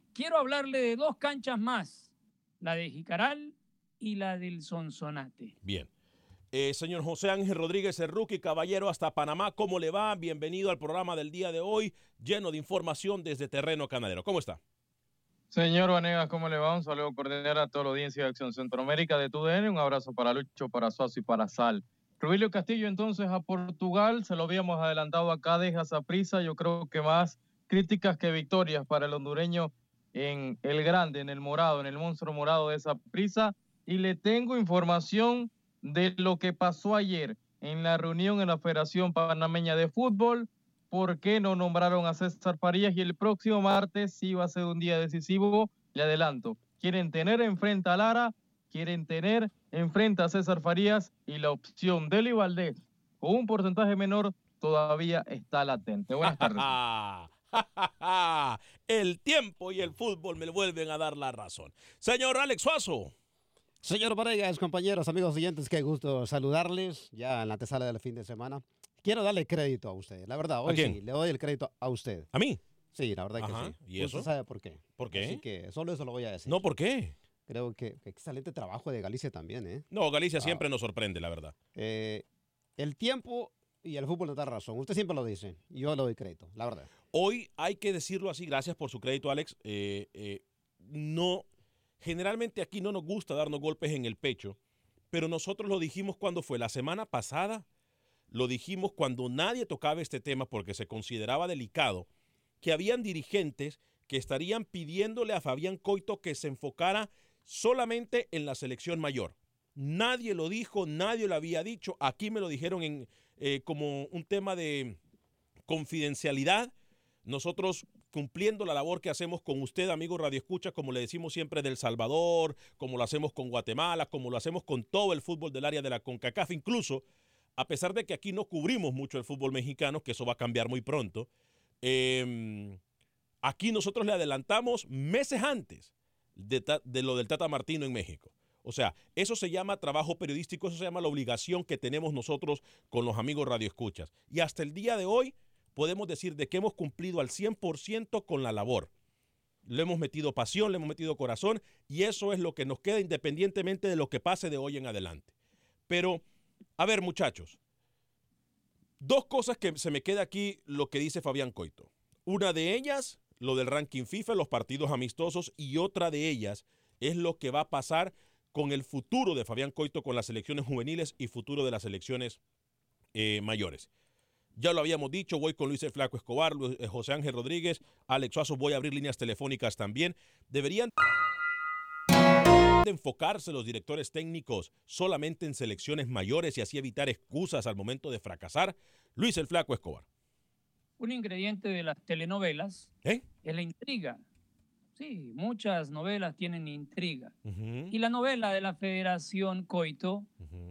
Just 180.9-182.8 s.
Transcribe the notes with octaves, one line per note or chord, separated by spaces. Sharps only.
D#6 F6 B6
E3 F3 B3 C#4
A#1 F4 A#4 D#5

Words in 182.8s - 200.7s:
de enfocarse los directores técnicos solamente en selecciones mayores y así evitar excusas al momento de fracasar. Luis el Flaco Escobar. Un ingrediente de las telenovelas ¿Eh? es la intriga. Sí, muchas novelas tienen intriga. Y la novela de la Federación Coito ujú.